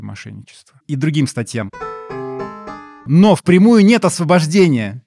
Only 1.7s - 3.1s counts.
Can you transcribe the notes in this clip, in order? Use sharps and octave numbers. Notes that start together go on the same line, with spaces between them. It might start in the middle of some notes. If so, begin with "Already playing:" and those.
B4
B3 A4
C3 G#4
G#3 A4
D4 G#4